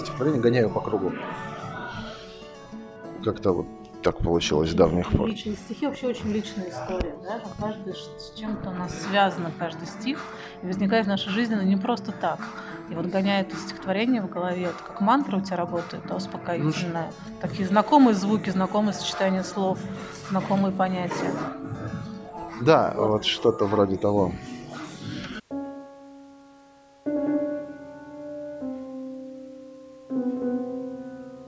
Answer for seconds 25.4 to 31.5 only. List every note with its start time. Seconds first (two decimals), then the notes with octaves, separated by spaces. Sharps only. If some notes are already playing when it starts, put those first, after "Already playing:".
25.51 C#4
27.06 D4
27.16 C#4
27.26 D4
28.61 C4
30.10 C4
30.15 B3
30.36 C4
30.42 B3